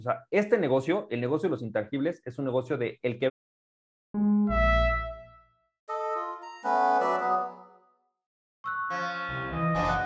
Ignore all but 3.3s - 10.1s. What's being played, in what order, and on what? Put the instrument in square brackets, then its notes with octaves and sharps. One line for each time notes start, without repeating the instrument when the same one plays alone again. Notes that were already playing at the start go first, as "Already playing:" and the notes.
[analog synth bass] G#3
[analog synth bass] A#1 [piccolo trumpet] E5
[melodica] A4 D#5
F4
A#5
A3 B3 C#4 B4
F#3 B4 D5 E5
F#3 B3 G#4
[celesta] C#6 E6 F#6
[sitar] F3 [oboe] C#4
[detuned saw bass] C2
[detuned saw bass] E3 [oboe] D#5
[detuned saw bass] F#1 [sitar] B2 F3 D4 [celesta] G#5
[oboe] F#5 [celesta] F#6